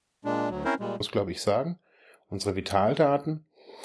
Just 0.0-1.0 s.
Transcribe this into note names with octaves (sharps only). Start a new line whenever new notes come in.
A#2 G#3 D4
D2 F#3
C4 C#4 E4 A#4 C5
A#2 G3 G#3